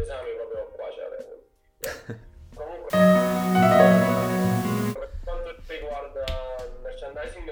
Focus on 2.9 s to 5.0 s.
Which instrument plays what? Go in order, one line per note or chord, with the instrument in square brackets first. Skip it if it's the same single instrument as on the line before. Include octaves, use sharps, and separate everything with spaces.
[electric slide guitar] F#3 [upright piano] D#5
[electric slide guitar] B3
F#4
[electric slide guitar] A#2 [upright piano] F#5
[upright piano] E5
D#5
[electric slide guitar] F#3 [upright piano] C#5
[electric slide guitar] B3
F#4
A#2
G#3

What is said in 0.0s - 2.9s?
esami proprio qua ce l'avevo. Comunque,